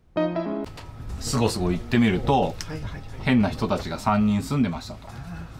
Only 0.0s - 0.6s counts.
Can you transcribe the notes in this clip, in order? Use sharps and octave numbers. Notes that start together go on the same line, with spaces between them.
F3 D#4 D#5
E4 E5
G#3 C#4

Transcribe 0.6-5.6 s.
すごすご行ってみるとはいはいはい。変な人たちが3人住んでましたと